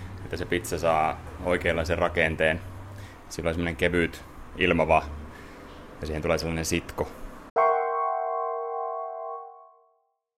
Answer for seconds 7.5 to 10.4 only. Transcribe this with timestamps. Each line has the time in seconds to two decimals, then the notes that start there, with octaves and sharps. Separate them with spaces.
7.56 A#4 E5 F#5 G5 C6 C#6